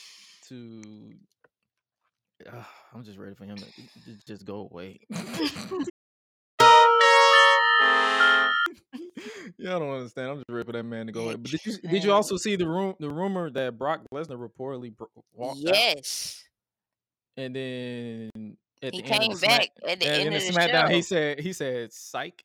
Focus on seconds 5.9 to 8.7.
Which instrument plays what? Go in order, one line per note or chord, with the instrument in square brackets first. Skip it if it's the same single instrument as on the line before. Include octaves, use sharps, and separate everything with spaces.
[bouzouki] A#4 [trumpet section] B4 D#5 [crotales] E6
[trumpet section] C#5 [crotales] A#6
[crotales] D#6 A6 G7
[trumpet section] A3 C4 G#4
[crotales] F6 G7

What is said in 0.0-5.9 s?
to. Uh, I'm just ready for him to just go away.